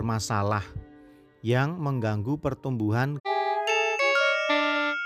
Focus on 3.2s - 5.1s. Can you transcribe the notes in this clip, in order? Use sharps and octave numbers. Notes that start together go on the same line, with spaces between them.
G4 G#4 E5 G#5
A4 E7 F7
F4 G#4 C#5 C#7
D5 D#5 F6
D4